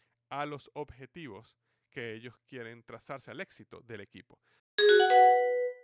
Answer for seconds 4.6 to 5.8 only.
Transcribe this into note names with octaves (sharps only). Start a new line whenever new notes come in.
G#4
F#4
F#5
B4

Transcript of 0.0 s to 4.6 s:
a los objetivos que ellos quieren trazarse al éxito del equipo.